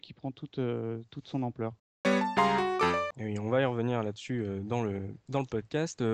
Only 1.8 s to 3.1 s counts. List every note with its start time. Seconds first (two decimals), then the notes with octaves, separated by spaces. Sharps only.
2.05 G3 B3 C#5
2.21 A5
2.36 C#2 G3 G#4 F5 A#5 C6
2.58 F#4
2.79 F2 A4 D6
2.94 D5